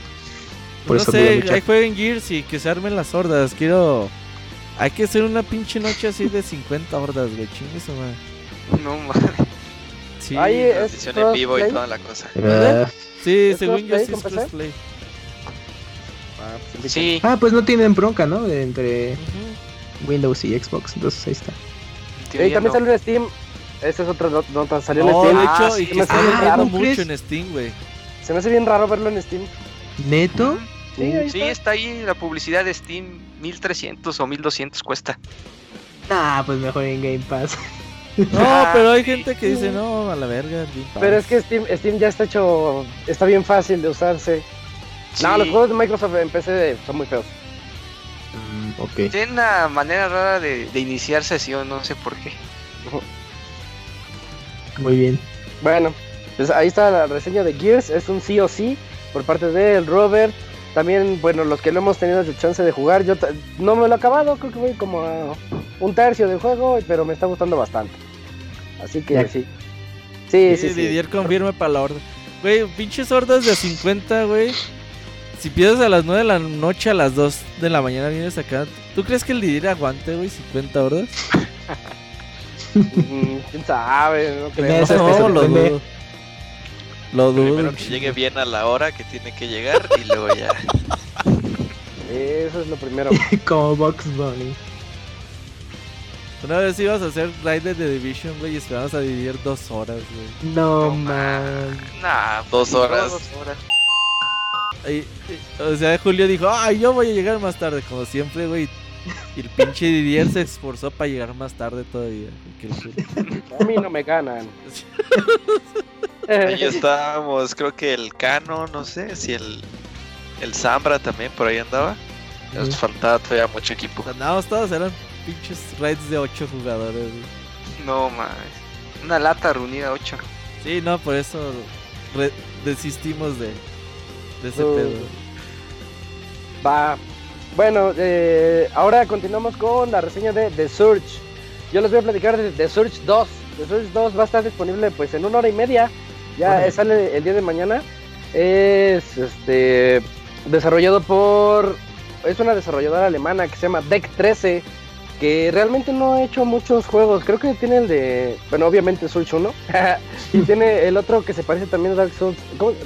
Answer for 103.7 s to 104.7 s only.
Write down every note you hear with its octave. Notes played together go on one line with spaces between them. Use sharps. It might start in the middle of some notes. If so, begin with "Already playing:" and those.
Already playing: G#5 F7
C6
F#6
D#6